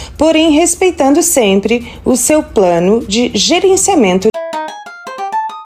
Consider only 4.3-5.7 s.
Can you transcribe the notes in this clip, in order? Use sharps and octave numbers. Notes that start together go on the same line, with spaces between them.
E4
D#4
G#5
F5
C5
G4
A5
D#6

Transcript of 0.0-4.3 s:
porém respeitando sempre o seu plano de gerenciamento